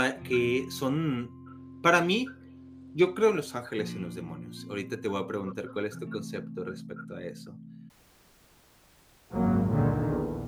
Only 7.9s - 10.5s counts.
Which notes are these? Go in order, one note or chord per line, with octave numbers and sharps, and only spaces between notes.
G#1 C#2 F#2 F#3 A#3
C#2 F#2 A#2 D3 D#3
A#1 E2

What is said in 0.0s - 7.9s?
que son, para mí, yo creo en los ángeles y en los demonios. Ahorita te voy a preguntar cuál es tu concepto respecto a eso.